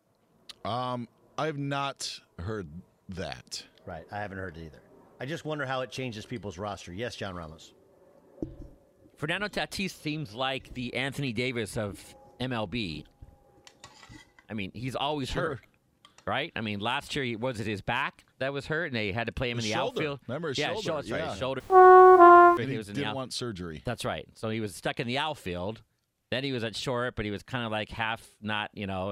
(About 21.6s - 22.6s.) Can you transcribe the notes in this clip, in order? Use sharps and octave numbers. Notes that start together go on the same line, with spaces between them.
F#4
F4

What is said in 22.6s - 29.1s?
And and he he was in didn't the out- want surgery. That's right. So he was stuck in the outfield. Then he was at short, but he was kind of like half not, you know.